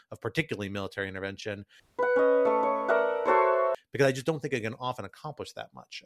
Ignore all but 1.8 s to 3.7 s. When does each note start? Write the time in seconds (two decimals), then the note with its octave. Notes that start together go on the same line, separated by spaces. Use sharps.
1.99 B4 F#5
2.16 C#4 D#5
2.45 A3 C#5
2.63 C#5
2.88 A#4 D5 E5 F#5
3.25 F#4 A4 C5 C#5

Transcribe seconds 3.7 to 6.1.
because I just don't think it can often accomplish that much.